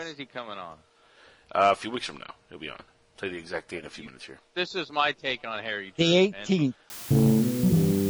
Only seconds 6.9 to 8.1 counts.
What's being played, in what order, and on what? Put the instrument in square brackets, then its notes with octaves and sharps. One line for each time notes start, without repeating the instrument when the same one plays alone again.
[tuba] A2 [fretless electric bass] C#3
[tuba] B2
[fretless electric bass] F#3
[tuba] G2 [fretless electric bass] E3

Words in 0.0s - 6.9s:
When is he coming on? Uh, a few weeks from now, he'll be on. Tell you the exact date in a few minutes here. This is my take on Harry. The Drew, and- 18th